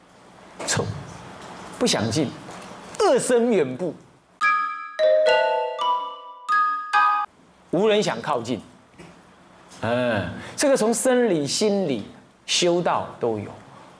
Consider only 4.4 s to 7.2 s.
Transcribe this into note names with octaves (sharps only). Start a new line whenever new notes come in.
D#6 E6 G#6 D7
C5 D#5
B4 E5 A5 F7
B5 D6
D#6 G#6
G#5 B5 D6 D#6 G6 G#6